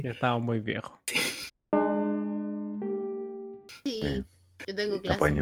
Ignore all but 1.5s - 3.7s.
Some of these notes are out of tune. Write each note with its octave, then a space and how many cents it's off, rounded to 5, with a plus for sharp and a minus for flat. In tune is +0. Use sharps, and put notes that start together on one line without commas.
G#3 +0 D4 +35
A#3 -40 G4 +0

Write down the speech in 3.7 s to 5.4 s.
Sí. yo tengo clases Apaño.